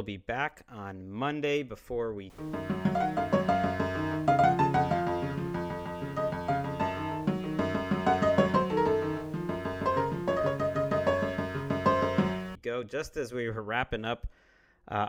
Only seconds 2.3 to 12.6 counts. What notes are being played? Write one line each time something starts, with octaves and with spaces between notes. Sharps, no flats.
D#3
F#2
F#3
F#3
F5
D#3 F#5
F#2 F5
F#3 C#5
F#2 F5
F#2
F#2
D#3
D#3
C#3 F5
F5
F3 F#5
C#3 A5
F2 F#5
F3 F5
F2
C#3
F3
F2
F2
F2
C#3
F2 D#5
F2
C#3 F5
F2
F#2 A5
D#3
D#3
F#3
D#3
F#2
F#2
F#3
F#2 F#5
F#2 D#5
F#3 C#5
F#3 C5
D#3 A4
A#4
F#2 A4
D#3
D#3
F3
F#2
F#2
F#2 C5
C#3 A#4
F3
F#2 C#5
D#5
C#3 C#5
F#2 D#5
C#3 D#5
F#2 D#5
F#2 C#5
F#2
F#2
C#3
F#2
F#2 C5
F#2
F#3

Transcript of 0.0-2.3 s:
be back on Monday. Before we